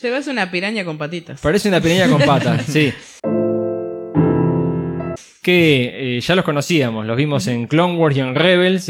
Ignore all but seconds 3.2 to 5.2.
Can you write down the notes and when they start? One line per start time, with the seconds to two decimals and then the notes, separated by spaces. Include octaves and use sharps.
3.24 A2 F3 C5 E5
4.15 F2 C3 E3
5.00 E5